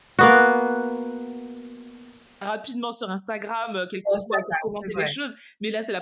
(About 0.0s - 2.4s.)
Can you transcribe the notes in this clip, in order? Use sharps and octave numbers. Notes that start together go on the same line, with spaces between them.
A#3 B3 F#4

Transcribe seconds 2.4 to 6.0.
rapidement sur Instagram euh, quelques fois Instagram, pour commenter des choses, mais là c'est la